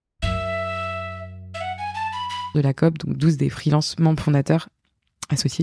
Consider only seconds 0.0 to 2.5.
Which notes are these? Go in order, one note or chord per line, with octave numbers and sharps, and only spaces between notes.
F#2 E5
E5
F#5
G#5
A5
B5
B5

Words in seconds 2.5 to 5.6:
de la COP, donc 12 des freelance membres fondateurs associés